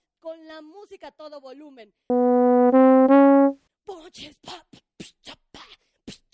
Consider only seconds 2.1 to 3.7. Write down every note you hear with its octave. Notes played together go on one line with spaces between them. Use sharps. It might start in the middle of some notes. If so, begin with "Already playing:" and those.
Already playing: B3
C4
C#4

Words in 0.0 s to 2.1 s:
con la música a todo volumen.